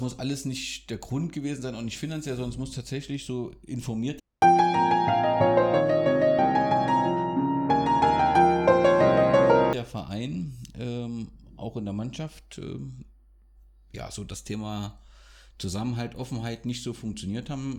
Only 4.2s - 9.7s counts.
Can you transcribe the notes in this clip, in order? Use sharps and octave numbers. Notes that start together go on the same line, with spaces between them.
F3 G5
G#5
A#2 A#5
G#5
A#1 F5
D#5
A#1 C#5
C5
D#3 C#5
D#5
C3 C#5
D#5
C2 G5
G#5
C2 G#5
A#5
F3
C#3
D#2 G#5
A#5
D#2 G#5
G5
F3 G5
A#2 C5
C#5
C2 D#5
D#5
C2 C#5
A#4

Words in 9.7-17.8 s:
der Verein, ähm, auch in der Mannschaft, ähm, ja, so das Thema Zusammenhalt, Offenheit nicht so funktioniert haben.